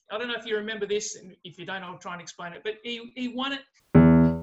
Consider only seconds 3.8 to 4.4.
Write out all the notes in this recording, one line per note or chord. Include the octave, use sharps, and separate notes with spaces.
E2